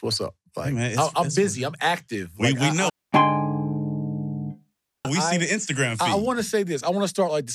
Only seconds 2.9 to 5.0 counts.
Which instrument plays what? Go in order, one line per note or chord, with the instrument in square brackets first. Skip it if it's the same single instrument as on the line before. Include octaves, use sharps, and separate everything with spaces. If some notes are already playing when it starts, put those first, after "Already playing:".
[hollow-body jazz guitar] G#2 D3 G5 G#5 C6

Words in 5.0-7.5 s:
I- we I- see the Instagram feed. I, I want to say this. I want to start like this.